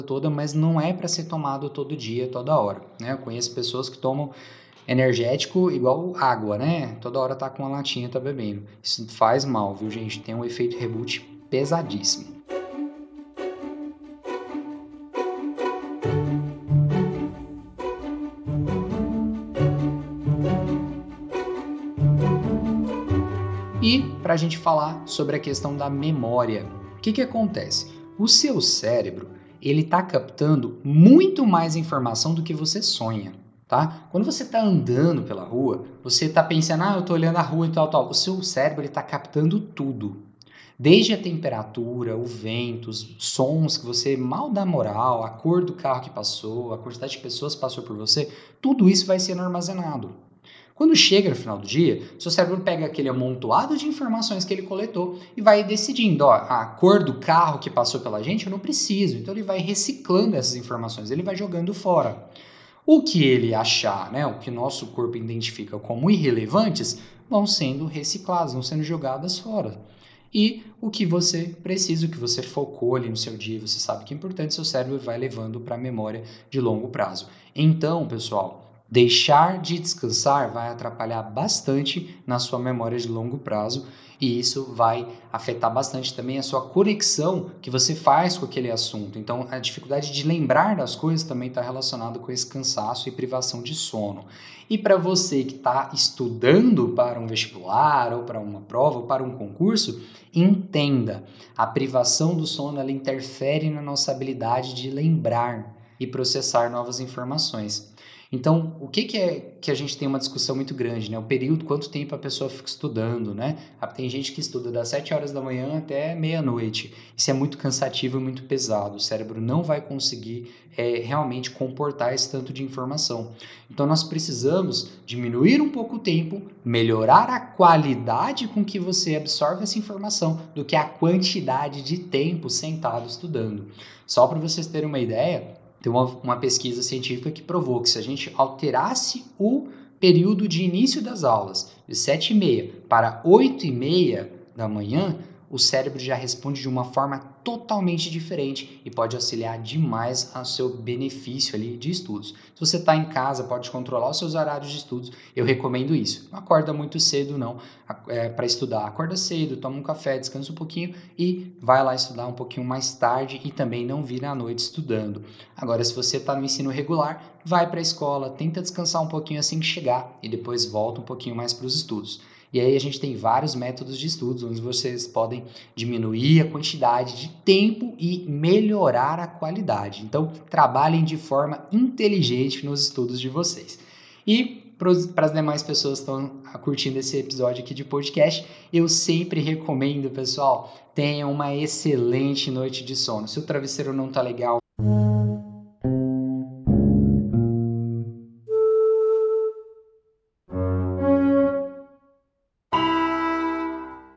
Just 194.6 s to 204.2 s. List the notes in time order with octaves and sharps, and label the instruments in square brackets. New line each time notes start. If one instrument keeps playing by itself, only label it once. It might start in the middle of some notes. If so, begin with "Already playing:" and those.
[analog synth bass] A2 [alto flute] G#3
[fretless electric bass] C3
C#2 G2 A#2 C#3
A#2
[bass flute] A4
[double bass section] F#2
C#4
[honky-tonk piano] C2 B5 F7 [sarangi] E4